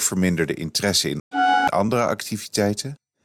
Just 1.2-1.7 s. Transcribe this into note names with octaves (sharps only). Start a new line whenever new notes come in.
C#4 F#5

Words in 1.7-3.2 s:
andere activiteiten,